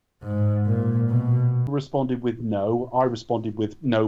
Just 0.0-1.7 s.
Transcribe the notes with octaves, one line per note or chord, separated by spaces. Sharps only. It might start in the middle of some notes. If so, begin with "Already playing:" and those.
G#2
A#2
B2